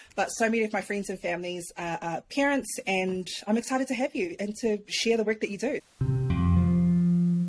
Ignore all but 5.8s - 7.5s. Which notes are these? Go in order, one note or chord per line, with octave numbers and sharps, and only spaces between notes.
C3
F2
F3